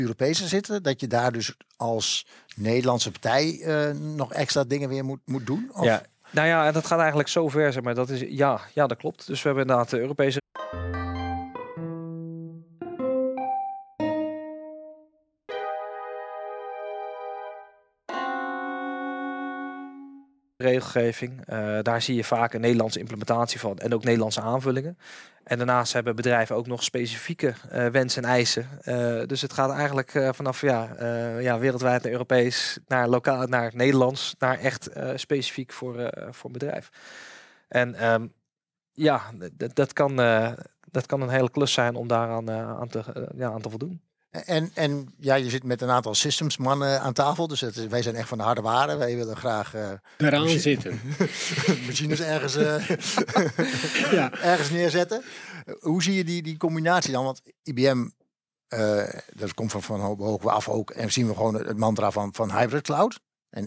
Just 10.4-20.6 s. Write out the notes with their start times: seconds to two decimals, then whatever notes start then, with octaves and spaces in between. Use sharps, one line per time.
10.55 C5 D#5
10.73 F2 A4
10.94 G4
11.15 G5 C6
11.55 B4
11.77 E3
12.82 F4
12.99 C4
13.37 G5
14.00 D#4
15.49 G#4 B4 D#5 G5
18.09 F3 C4 C#4 F#4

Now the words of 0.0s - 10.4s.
Europese zitten? Dat je daar dus als Nederlandse partij eh, nog extra dingen weer moet, moet doen? Of? Ja, nou ja, en dat gaat eigenlijk zo ver, zeg maar. Dat is, ja, ja, dat klopt. Dus we hebben inderdaad de Europese